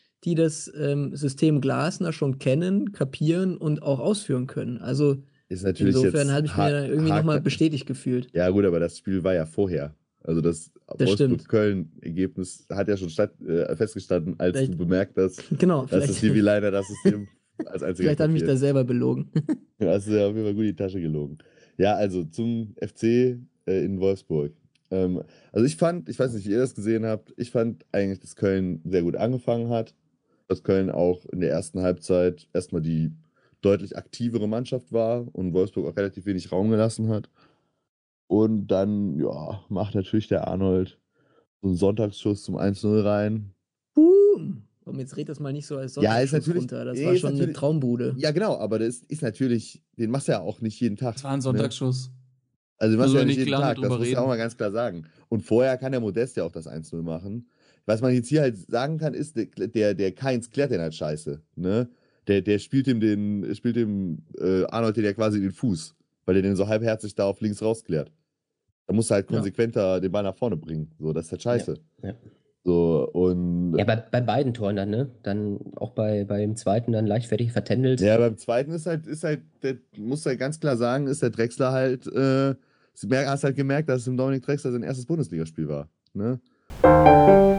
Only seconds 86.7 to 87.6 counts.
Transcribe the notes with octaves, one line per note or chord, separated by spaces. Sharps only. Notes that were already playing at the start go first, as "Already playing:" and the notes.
D#2 C5
D3 G5
G3